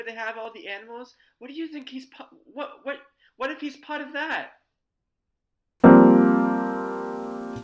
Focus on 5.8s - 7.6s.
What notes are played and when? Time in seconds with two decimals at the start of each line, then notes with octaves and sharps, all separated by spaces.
5.84 F3 G3 A#3 C4